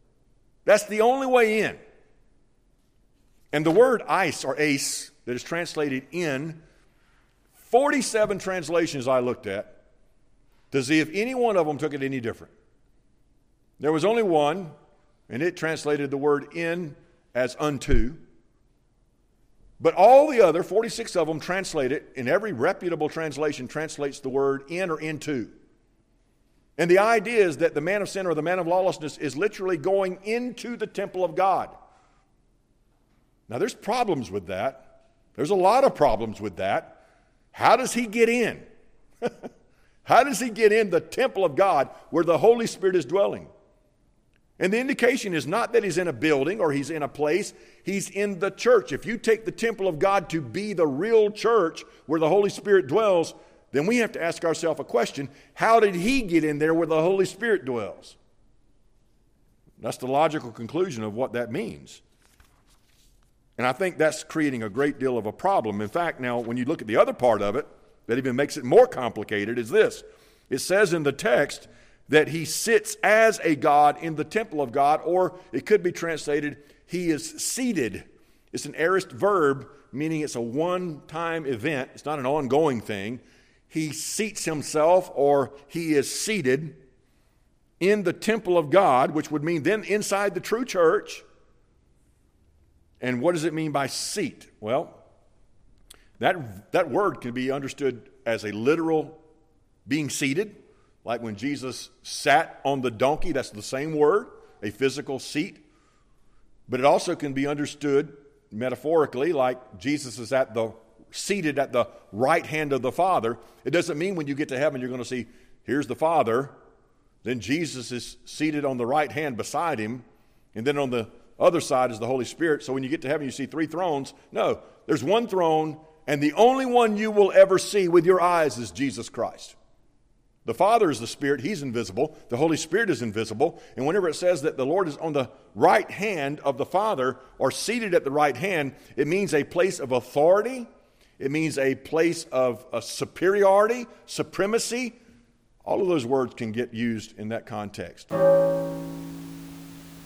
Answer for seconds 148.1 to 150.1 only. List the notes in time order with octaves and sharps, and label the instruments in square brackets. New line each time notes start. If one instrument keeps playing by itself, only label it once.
[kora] E3 C#4 D#4 G4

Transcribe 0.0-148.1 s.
That's the only way in. And the word ice or ace that is translated in 47 translations I looked at to see if any one of them took it any different. There was only one, and it translated the word in as unto. But all the other, 46 of them, translate it, in every reputable translation, translates the word in or into. And the idea is that the man of sin or the man of lawlessness is literally going into the temple of God. Now, there's problems with that. There's a lot of problems with that. How does he get in? How does he get in the temple of God where the Holy Spirit is dwelling? And the indication is not that he's in a building or he's in a place, he's in the church. If you take the temple of God to be the real church where the Holy Spirit dwells, then we have to ask ourselves a question how did he get in there where the Holy Spirit dwells? That's the logical conclusion of what that means. And I think that's creating a great deal of a problem. In fact, now, when you look at the other part of it, that even makes it more complicated, is this it says in the text that he sits as a God in the temple of God, or it could be translated, he is seated. It's an aorist verb, meaning it's a one time event, it's not an ongoing thing. He seats himself, or he is seated in the temple of God, which would mean then inside the true church. And what does it mean by seat? Well, that, that word can be understood as a literal being seated like when Jesus sat on the donkey, that's the same word, a physical seat. But it also can be understood metaphorically like Jesus is at the seated at the right hand of the Father. It doesn't mean when you get to heaven you're going to see here's the Father, then Jesus is seated on the right hand beside him, and then on the other side is the Holy Spirit. So when you get to heaven you see three thrones. No, there's one throne and the only one you will ever see with your eyes is Jesus Christ. The Father is the Spirit, He's invisible. The Holy Spirit is invisible. And whenever it says that the Lord is on the right hand of the Father or seated at the right hand, it means a place of authority, it means a place of a superiority, supremacy. All of those words can get used in that context.